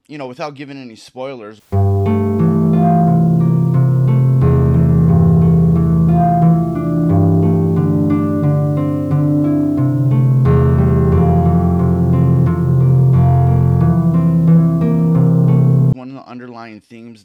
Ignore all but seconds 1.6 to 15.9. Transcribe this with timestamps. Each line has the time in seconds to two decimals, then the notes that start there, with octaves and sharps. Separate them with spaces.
1.72 G2
2.06 A3
2.39 E3
2.73 F4
3.06 C3
3.40 A#3
3.74 C3
4.07 A3
4.41 E2
4.74 E3
5.08 G2
5.41 A3
5.75 E3
6.08 F4
6.42 E3
6.75 D4
7.09 G2
7.42 A3
7.76 D3
8.10 D4
8.43 D3
8.77 C4
9.11 D3
9.44 E4
9.77 C3
10.11 A3
10.45 E2
10.78 G3
11.12 F2
11.45 E3
11.79 C3
12.13 C4
12.46 C3
12.80 A#3
13.13 F2
13.47 A#3
13.80 E3
14.14 C4
14.47 E3
14.81 A#3
15.15 C3
15.48 A3